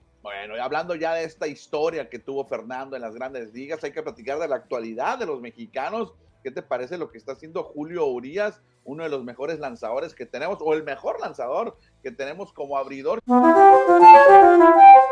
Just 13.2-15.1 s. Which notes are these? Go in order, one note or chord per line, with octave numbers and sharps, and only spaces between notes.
B3
E4
G4
C5
F4
A5
C#5
G4
F4
E4
G5
C5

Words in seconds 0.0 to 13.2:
Bueno, y hablando ya de esta historia que tuvo Fernando en las grandes ligas, hay que platicar de la actualidad de los mexicanos. ¿Qué te parece lo que está haciendo Julio Urias, uno de los mejores lanzadores que tenemos, o el mejor lanzador que tenemos como abridor?